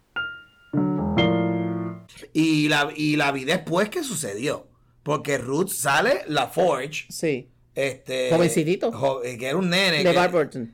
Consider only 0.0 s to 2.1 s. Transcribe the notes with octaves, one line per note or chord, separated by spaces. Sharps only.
F6 F7
D3 F#3
E1
A2 F3 A#4 D5 C7 G7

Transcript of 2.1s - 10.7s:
Y la, y la vi después que sucedió. Porque Roots sale la Forge. Sí este, Jovencito. Eh, que era un nene. LeVar Burton.